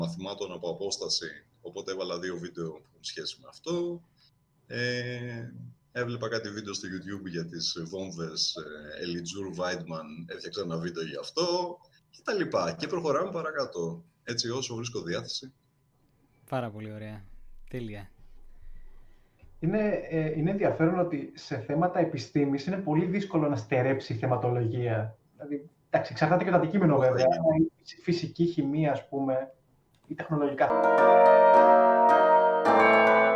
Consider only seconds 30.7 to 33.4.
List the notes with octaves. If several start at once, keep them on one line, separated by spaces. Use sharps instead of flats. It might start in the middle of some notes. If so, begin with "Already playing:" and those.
Already playing: F#3 A#3 D#4 E4
A#4
F#3 A#3 D#4 D5
D#5
F#3 A#3 D#4 E5
F#3 A#3 D#4 D#5
A2 E3 G3 C4 D5
C#5
C#5
B4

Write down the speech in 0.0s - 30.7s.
μαθημάτων από απόσταση, οπότε έβαλα δύο βίντεο που έχουν σχέση με αυτό. Ε, έβλεπα κάτι βίντεο στο YouTube για τις βόμβες ε, Elitjur Weidman, έφτιαξα ένα βίντεο για αυτό και τα λοιπά. Και προχωράμε παρακάτω, έτσι όσο βρίσκω διάθεση. Πάρα πολύ ωραία. Τέλεια. Είναι, ε, είναι ενδιαφέρον ότι σε θέματα επιστήμης είναι πολύ δύσκολο να στερέψει η θεματολογία. Δηλαδή, εντάξει, εξαρτάται και το αντικείμενο βέβαια. Η φυσική, χημεία, ας πούμε, ή τεχνολογικά